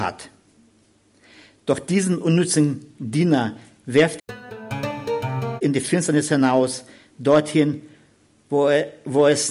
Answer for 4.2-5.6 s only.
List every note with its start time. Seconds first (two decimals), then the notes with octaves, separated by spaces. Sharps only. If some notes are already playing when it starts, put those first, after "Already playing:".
4.29 B3
4.51 A3
4.71 C#3
4.83 D4
5.07 A#4
5.22 C3
5.42 A#3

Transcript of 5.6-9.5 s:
in die Finsternis hinaus, dorthin, wo, er, wo es